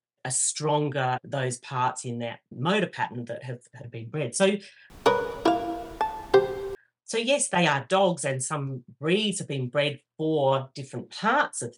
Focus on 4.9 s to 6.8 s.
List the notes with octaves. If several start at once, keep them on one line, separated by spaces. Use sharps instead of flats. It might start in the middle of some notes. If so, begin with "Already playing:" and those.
A#4 B4 C#5 D#6
A#3 E4 F5
A5
G4 C5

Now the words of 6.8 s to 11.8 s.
so yes, they are dogs, and some breeds have been bred for different parts of